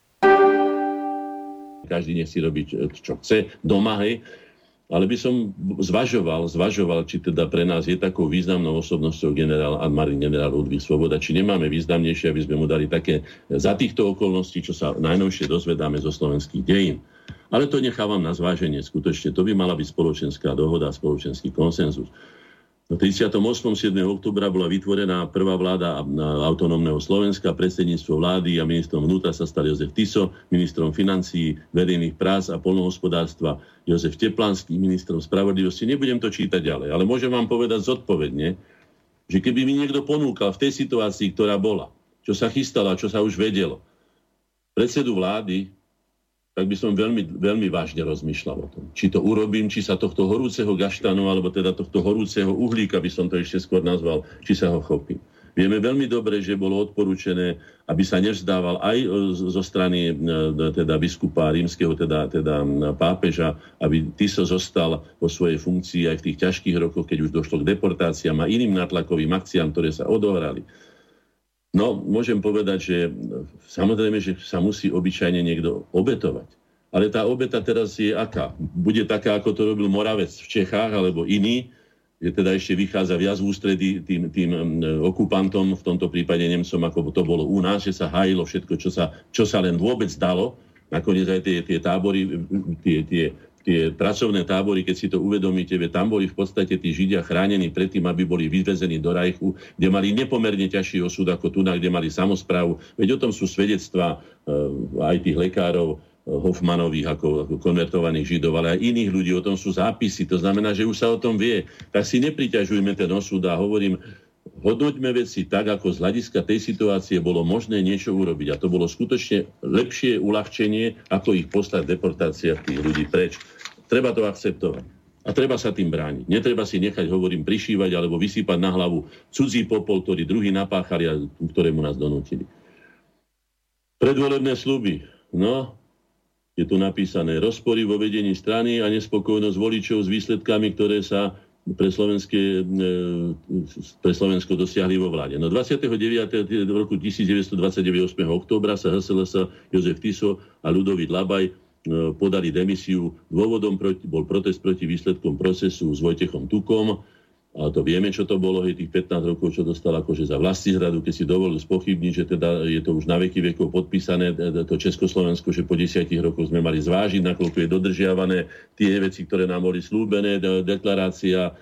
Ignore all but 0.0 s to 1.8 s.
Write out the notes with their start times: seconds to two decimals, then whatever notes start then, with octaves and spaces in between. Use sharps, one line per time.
0.23 D4 G4 G5